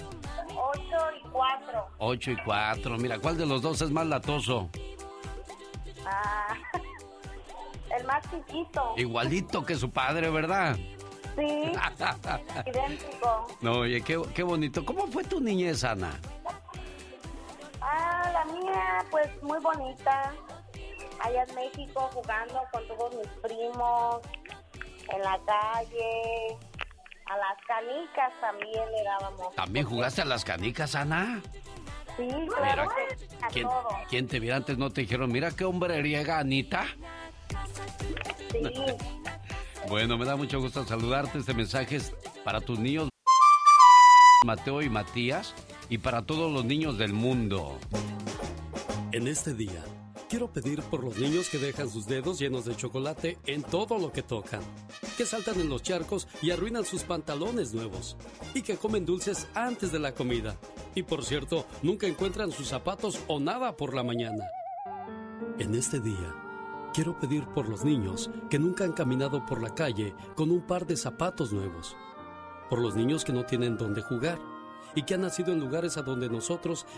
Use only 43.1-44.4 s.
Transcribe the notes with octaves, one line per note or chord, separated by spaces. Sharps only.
C6
D6
D6
C6
B5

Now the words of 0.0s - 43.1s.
Ocho y cuatro. Ocho y cuatro. Mira, ¿cuál de los dos es más latoso? Ah, el más chiquito. Igualito que su padre, ¿verdad? Sí, idéntico. No, oye, qué, qué bonito. ¿Cómo fue tu niñez, Ana? Ah, la mía, pues muy bonita. Allá en México jugando con todos mis primos, en la calle, a las canicas también le dábamos. ¿También jugaste a las canicas, Ana? Sí, claro, a ¿Quién, quién te viera antes no te dijeron, mira qué hombre riega, Anita? Sí, Bueno, me da mucho gusto saludarte. Este mensaje es para tus niños